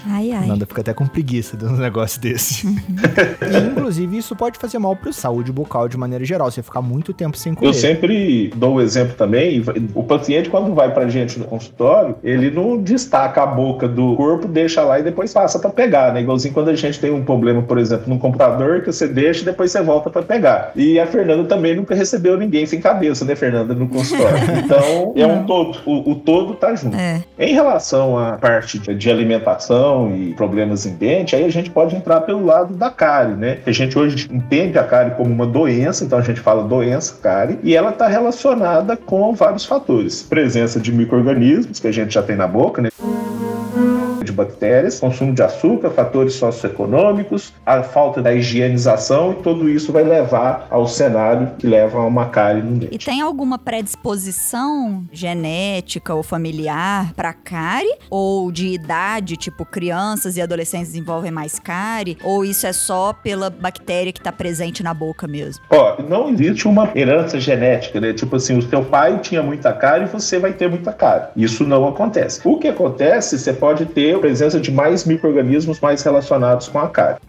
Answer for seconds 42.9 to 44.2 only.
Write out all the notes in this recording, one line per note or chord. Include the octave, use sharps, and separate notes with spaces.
A2 G#3 A#3
G#3 A#3
A3 B3